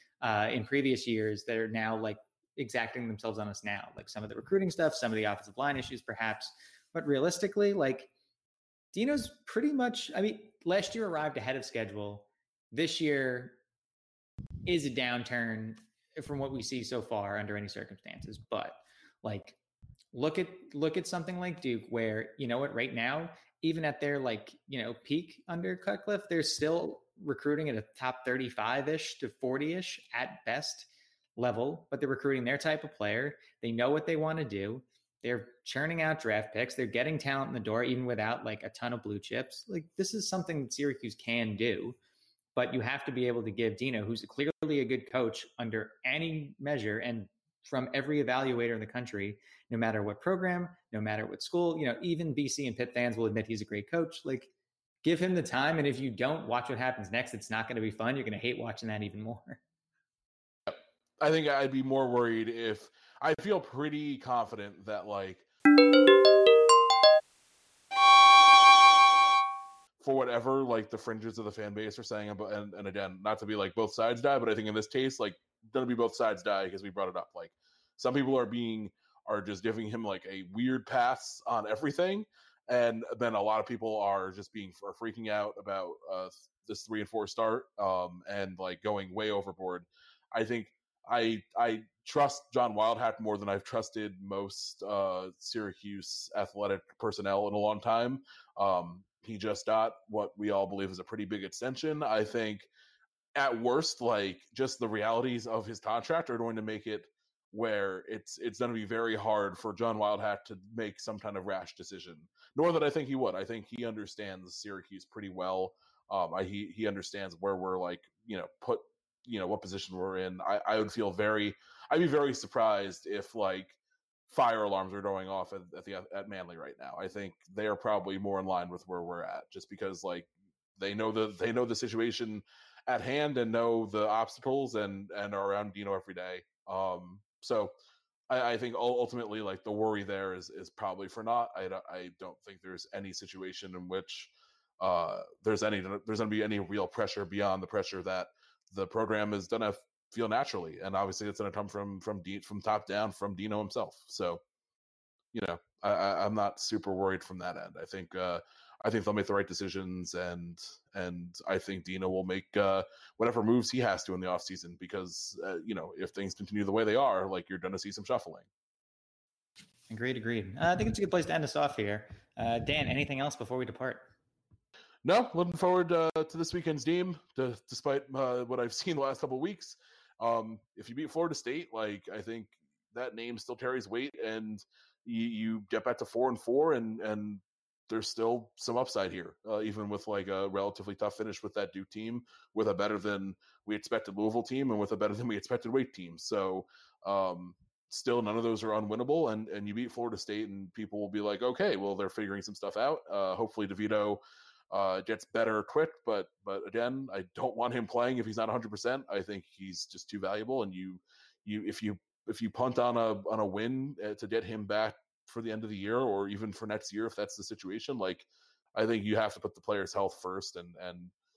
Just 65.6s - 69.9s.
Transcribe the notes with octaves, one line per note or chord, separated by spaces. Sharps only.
D4
B4
C5
G4
D#5
A#4
C6
G5
D#5
G5 C#6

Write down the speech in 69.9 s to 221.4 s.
for whatever like the fringes of the fan base are saying about and, and again not to be like both sides die but i think in this case like gonna be both sides die because we brought it up like some people are being are just giving him like a weird pass on everything. And then a lot of people are just being are freaking out about uh, this three and four start um, and like going way overboard. I think I I trust John Wildhack more than I've trusted most uh, Syracuse athletic personnel in a long time. Um, he just got what we all believe is a pretty big extension. I think at worst, like just the realities of his contract are going to make it where it's it's going to be very hard for John Wildhack to make some kind of rash decision. Nor that I think he would. I think he understands Syracuse pretty well. Um, I, he he understands where we're like you know put you know what position we're in. I, I would feel very I'd be very surprised if like fire alarms are going off at, at the at Manley right now. I think they are probably more in line with where we're at, just because like they know the they know the situation at hand and know the obstacles and and are around Dino every day. Um, so I, I, think ultimately like the worry there is is probably for not. I don't, I don't think there's any situation in which uh, there's any there's going to be any real pressure beyond the pressure that the program is going to feel naturally, and obviously it's going to come from from D, from top down from Dino himself. So, you know, I, am not super worried from that end. I think uh, I think they'll make the right decisions, and and I think Dino will make uh, whatever moves he has to in the offseason because uh, you know if things continue the way they are, like you're going to see some shuffling. Agreed, agreed. Uh, I think it's a good place to end us off here. Uh, Dan, anything else before we depart? No, looking forward uh, to this weekend's game. To, despite uh, what I've seen the last couple of weeks, um, if you beat Florida State, like I think that name still carries weight, and you, you get back to four and four, and and there's still some upside here, uh, even with like a relatively tough finish with that Duke team, with a better than we expected Louisville team, and with a better than we expected Wake team. So um, still, none of those are unwinnable, and and you beat Florida State, and people will be like, okay, well they're figuring some stuff out. Uh, hopefully, DeVito uh, gets better quick. But but again, I don't want him playing if he's not 100. percent I think he's just too valuable. And you you if you if you punt on a on a win uh, to get him back for the end of the year or even for next year if that's the situation, like I think you have to put the player's health first and and